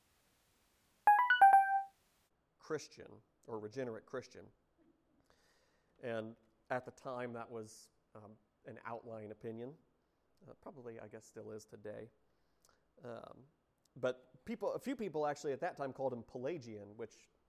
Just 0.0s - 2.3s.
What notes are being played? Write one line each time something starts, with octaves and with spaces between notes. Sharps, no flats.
G#5
B5
F#6
G5
G5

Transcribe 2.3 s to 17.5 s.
Christian or regenerate Christian. And at the time, that was um, an outlying opinion. Uh, probably, I guess, still is today. Um, but people, a few people actually at that time called him Pelagian, which